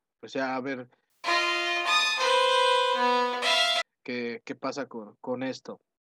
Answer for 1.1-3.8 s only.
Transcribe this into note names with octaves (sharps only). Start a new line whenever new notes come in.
F4 D#5
A5 D#6
B4 C5
B3
E5 F5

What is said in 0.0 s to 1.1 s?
pues ya a ver